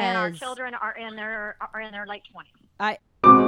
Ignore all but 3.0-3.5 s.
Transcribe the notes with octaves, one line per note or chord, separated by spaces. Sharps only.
B2 G#3 C4 D6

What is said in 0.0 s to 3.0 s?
and our children are in their are in their late twenties. I,